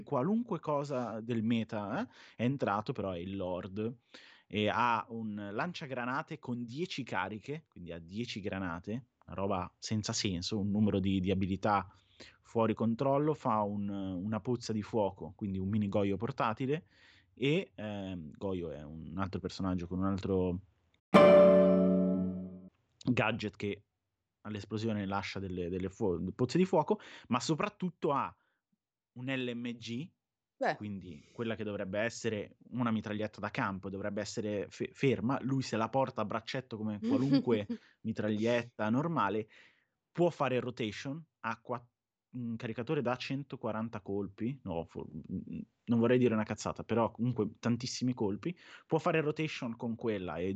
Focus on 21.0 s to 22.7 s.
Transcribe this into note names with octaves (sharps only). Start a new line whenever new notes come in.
F#2 A3 D5 C6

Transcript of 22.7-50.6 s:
gadget che all'esplosione lascia delle, delle fu- pozze di fuoco, ma soprattutto ha un LMG, Beh, quindi quella che dovrebbe essere una mitraglietta da campo, dovrebbe essere fe- ferma, lui se la porta a braccetto come qualunque mitraglietta normale, può fare rotation, ha qua- un caricatore da 140 colpi, no, for- non vorrei dire una cazzata, però comunque tantissimi colpi, può fare rotation con quella e